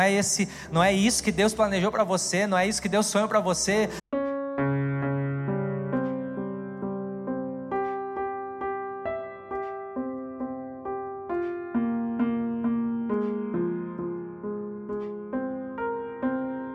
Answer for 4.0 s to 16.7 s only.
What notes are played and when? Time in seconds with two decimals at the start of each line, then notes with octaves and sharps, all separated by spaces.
4.13 C#4
4.58 C#3
5.02 C#3
5.48 G3
5.93 C4
6.37 G3
6.82 G3
7.27 C4
7.71 G4
8.16 G4
8.61 G4
9.05 E5
9.51 G4
9.96 C4
10.40 C4
10.85 G4
11.29 F4
11.75 A#3
12.19 A#3
12.64 A#3
13.09 G#3
13.54 F3
13.99 F3
14.43 G#3
14.89 G#3
15.33 C4
15.78 A#4
16.22 C4